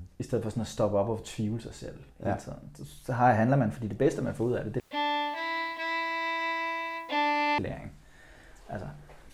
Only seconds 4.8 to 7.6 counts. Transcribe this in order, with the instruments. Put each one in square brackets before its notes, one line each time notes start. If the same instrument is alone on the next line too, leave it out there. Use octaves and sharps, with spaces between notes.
[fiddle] D4
E4
E4
D4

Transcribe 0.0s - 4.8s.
I stedet for sådan at stoppe op og tvivle sig selv hele Ja. tiden. Så, så har jeg handler man, fordi det bedste, man får ud af det, det